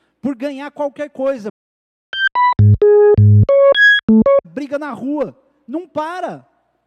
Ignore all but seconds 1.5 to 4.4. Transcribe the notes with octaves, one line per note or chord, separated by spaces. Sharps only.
G6
B5
G#2
G#4
G#2
C#5
G#6
A3
C#5